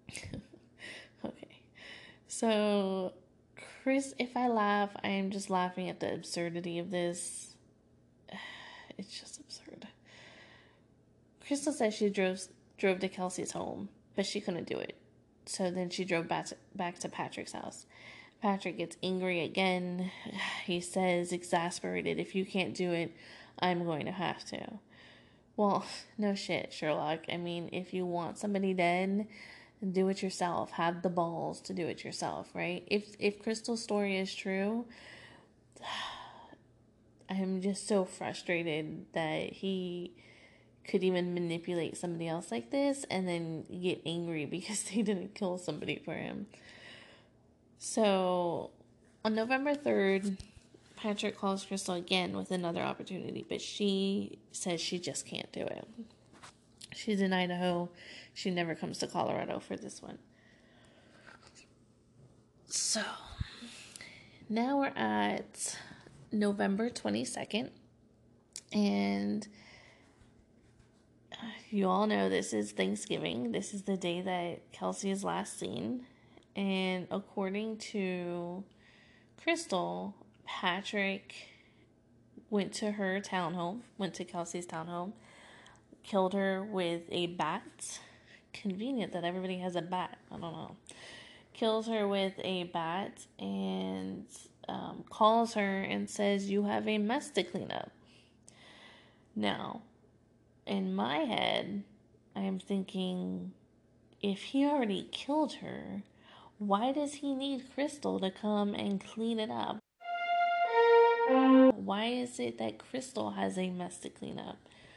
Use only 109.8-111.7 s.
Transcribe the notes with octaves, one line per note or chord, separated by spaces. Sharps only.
F5
A#4
C4